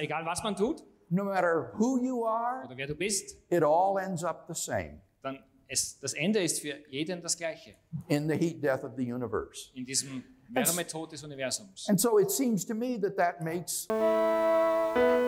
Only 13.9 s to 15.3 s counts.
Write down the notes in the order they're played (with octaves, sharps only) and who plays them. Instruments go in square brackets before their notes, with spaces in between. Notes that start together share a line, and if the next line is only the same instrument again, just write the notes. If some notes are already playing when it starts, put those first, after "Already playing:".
Already playing: [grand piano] A3
[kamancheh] E4
[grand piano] B3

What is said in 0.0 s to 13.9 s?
egal was man tut no matter who you are, oder wer du bist, it all ends up the same dann es, das Ende ist für jeden das gleiche in the heat death of the universe. in diesem Wärmetod des Universums. And so it seems to me that that makes